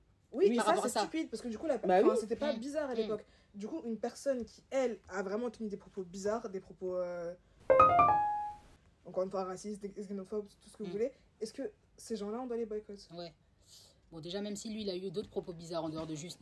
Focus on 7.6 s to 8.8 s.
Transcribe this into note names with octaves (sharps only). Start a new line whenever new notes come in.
C5
D#6
F5
D6
G#5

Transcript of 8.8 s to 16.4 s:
encore une fois, racistes, xénophobes, tout ce que vous voulez, est-ce que ces gens-là, on doit les boycotter? Ouais. Bon, déjà, même si lui, il a eu d'autres propos bizarres en dehors de juste